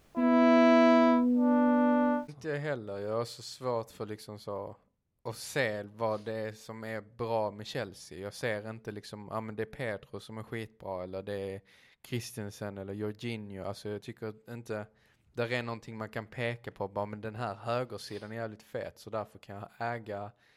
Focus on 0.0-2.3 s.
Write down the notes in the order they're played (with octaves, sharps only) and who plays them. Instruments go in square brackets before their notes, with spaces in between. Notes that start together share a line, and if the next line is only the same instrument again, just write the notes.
[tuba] B3 [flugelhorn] E4
[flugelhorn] D4